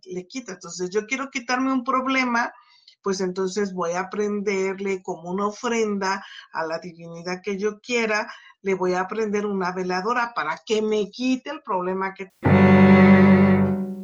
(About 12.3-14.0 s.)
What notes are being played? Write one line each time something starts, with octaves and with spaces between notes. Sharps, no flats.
G1 F#3 G3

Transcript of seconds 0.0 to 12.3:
le quitas. Entonces, yo quiero quitarme un problema, pues entonces voy a prenderle como una ofrenda a la divinidad que yo quiera, le voy a prender una veladora para que me quite el problema que